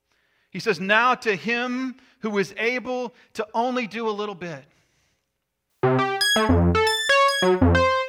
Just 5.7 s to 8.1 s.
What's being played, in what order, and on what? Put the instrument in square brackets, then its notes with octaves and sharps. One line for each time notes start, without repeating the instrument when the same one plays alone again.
[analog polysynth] C3
G4
G#6
A3
F2
A4
A6
C#5
G#6
F#3
F2
C5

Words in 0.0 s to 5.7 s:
He says, Now to him who is able to only do a little bit.